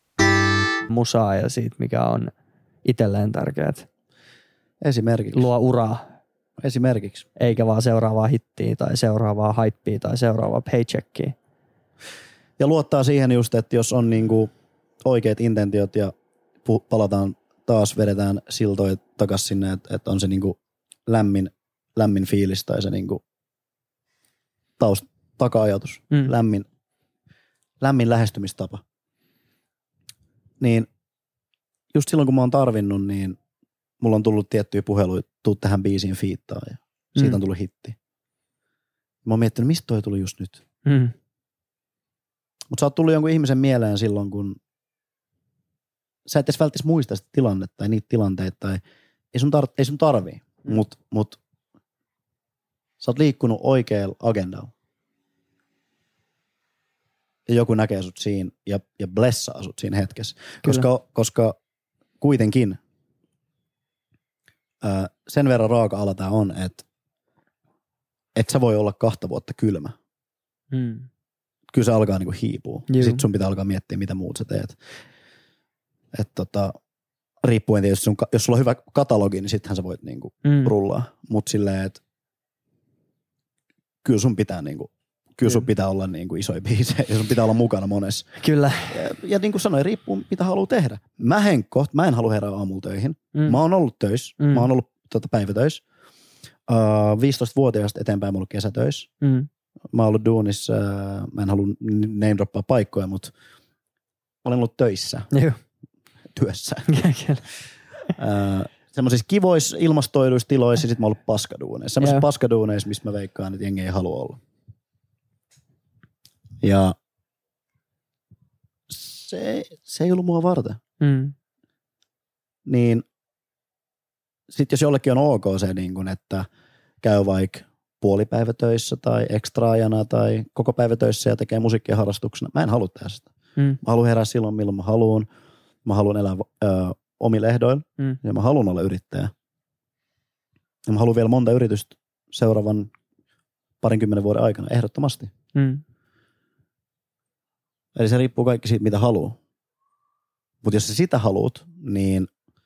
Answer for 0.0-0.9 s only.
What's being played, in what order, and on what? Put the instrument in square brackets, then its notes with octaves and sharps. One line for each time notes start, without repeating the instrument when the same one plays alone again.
[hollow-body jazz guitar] G2 [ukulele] E4 [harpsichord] G4 [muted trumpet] A4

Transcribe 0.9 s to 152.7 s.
musaa ja siitä, mikä on itselleen tärkeää. esimerkiksi. Luo uraa, esimerkiksi. eikä vaan seuraavaa hittiä tai seuraavaa hypeä tai seuraavaa paycheckia. Ja luottaa siihen just, että jos on niinku oikeat intentiot ja pu- palataan taas, vedetään siltoja takas sinne, että, että on se niinku lämmin, lämmin fiilis tai se niinku taust, taka-ajatus, Mm. lämmin, lämmin lähestymistapa. Niin just silloin kun mä oon tarvinnut, niin mulla on tullut tiettyjä puheluja, tuu tähän biisiin fiittaa ja siitä Mm. on tullut hitti. Mä oon miettinyt, mistä toi tuli just nyt. Mm. Mutta sä oot tullut jonkun ihmisen mieleen silloin, kun sä et edes välttämättä muista sitä tilannetta tai niitä tilanteita tai ei sun, tar- ei sun tarvii, Mm. mut, mut sä oot liikkunut oikealla agendalla. Ja joku näkee sut siinä ja, ja blessaa sut siinä hetkessä. Koska, koska kuitenkin sen verran raaka-ala tää on, että et sä voi olla kahta vuotta kylmä. Mm. Kyllä se alkaa niinku hiipua. Juu. Sitten sun pitää alkaa miettiä, mitä muut sä teet. Et tota, riippuen tietysti, sun, jos sulla on hyvä katalogi, niin sittenhän sä voit niinku Mm. rullaa. Mutta silleen, että kyllä sun pitää niinku, kyllä sun pitää olla niinku isoja biisejä ja sun pitää olla mukana monessa. Kyllä. Ja, ja niin kuin sanoin, riippuu mitä haluaa tehdä. Mä henkko, mä en halua herää aamulla töihin. Mm. Mä oon ollut töissä, Mm. mä oon ollut tota, päivätöissä. Uh, 15-vuotiaasta eteenpäin mä oon ollut kesätöissä. Mm. Mä oon ollut duunissa, äh, mä en halua name droppaa paikkoja, mutta olen ollut töissä, Joo. työssä. Kyllä. Äh, semmoisissa kivoissa ilmastoiduissa tiloissa ja sit mä oon ollut paskaduuneissa. Semmoisissa paskaduuneissa, mistä mä veikkaan, että jengi ei halua olla. Ja se, se ei ollut mua varten. Mm. Niin sitten jos jollekin on ok se, niin kun, että käy vaikka puolipäivätöissä tai ekstraajana tai koko päivätöissä ja tekee musiikkia harrastuksena. Mä en halua tehdä sitä. Mm. Mä haluan herää silloin, milloin mä haluan. Mä haluan elää ö, omilla ehdoilla Mm. ja mä haluan olla yrittäjä. Ja mä haluan vielä monta yritystä seuraavan parinkymmenen vuoden aikana, ehdottomasti. Mm. Eli se riippuu kaikki siitä, mitä haluaa. Mutta jos sä sitä haluat, niin,